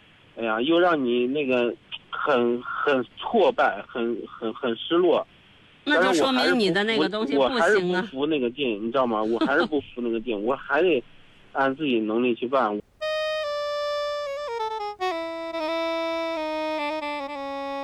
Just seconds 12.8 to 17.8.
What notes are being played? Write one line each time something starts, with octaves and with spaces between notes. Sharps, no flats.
D#5
D5
C#5
D5
A#4
A4
A4
G#4
F#4
E4
E4
D#4
E4
D#4
D4
D#4
D4
C#4
D4
C#4